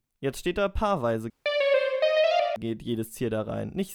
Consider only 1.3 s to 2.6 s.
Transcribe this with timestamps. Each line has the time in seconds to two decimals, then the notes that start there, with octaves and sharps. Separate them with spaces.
1.46 D5
1.60 C#5
1.74 C5
2.02 D#5
2.17 D#5
2.24 E5
2.31 F5
2.39 D5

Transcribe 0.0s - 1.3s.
Jetzt steht da, paarweise